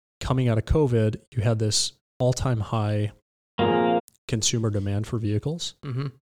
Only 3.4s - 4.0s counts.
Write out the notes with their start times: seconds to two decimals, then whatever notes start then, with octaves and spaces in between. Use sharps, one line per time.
3.59 A#2 F3 A#3 C4 F4 G#4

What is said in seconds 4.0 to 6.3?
consumer demand for vehicles Mm-hmm.